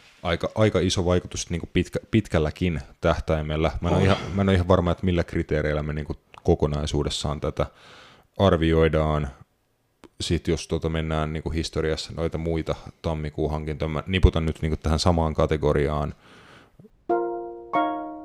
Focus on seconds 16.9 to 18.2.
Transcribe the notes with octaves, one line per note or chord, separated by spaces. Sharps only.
F4 A#4 F5
D#4 C#5 F5 A#5 C#6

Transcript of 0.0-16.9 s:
aika, aika iso vaikutus niin kuin pitkä, pitkälläkin tähtäimellä. Mä en, ole Oh. ihan, mä en ole ihan varma, että millä kriteereillä me niin kuin kokonaisuudessaan tätä arvioidaan. Sitten jos tuota mennään niin kuin historiassa noita muita tammikuun hankintoja, mä niputan nyt niin kuin tähän samaan kategoriaan